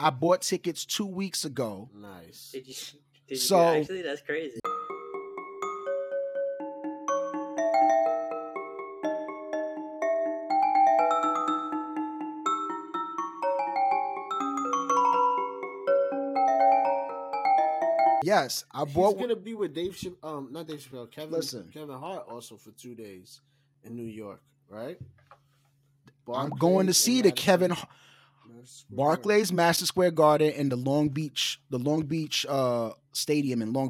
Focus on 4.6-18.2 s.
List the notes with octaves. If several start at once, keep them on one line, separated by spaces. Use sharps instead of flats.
A#4 D#6
G4
G4
G4
G4 D#6
C#5
C#5
C#5
D#4
D#4
C#5 C#6
D#4
D#4 E5
G5
D#4
E5
A#4
A#4
G4
G4
D#4 D#5
G4
D#4 D#5
D#4
G4 E5
D#4
D#4 G5
G#5
D#4 G5
E5
B4 G#5
E6
D#4 E6
D#6
D#4 E6
D#4
D#4
D#4
G4 E6
E4
E4 E6
E4 C#6
C#5 A#5
G#5
E4
G5
G4 G#5
G4
E6
C#4 D#6
D#6
B4
C#6
B4 C#6
B5
A#5
B4 B5
G4
G4
B4 C#5
C#4
A#4 G5
E5
C#5 G5
G#5
C#5 A#5
A#4
A#4 G#5
G5
E4 D#5
E4 E5
G5
E4